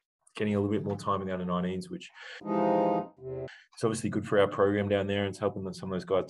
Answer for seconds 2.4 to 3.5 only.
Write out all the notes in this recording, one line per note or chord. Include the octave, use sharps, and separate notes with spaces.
C3 E3 F3 G#3 D#4
E2 C3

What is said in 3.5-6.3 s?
is obviously good for our program down there and it's helping some of those guys